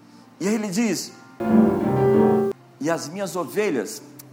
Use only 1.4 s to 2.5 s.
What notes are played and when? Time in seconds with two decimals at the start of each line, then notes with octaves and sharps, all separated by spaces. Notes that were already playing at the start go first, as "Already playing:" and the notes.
Already playing: A1 F4
1.49 G2 E3 G3
1.65 C#2
1.81 C3 D#3 G3
1.96 A1 G4
2.13 G#2 D#3 F#3 A3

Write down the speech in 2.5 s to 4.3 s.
e as minhas ovelhas,